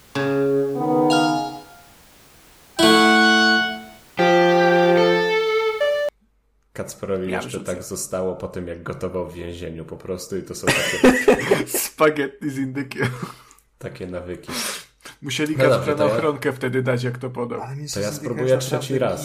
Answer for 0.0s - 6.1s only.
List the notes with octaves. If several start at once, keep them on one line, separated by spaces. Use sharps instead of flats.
C#3
D#3 B3
F5 G#5 F6
A3 E4 F#5
F3 G4
A4
D5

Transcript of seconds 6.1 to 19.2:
Kacperowi ja jeszcze tak zostało po tym, jak gotował w więzieniu po prostu i to są takie... Spaghetti z indykiem. Takie nawyki. Musieli no dobrze, na ochronkę ja... wtedy dać, jak to podał. To ja spróbuję trzeci raz.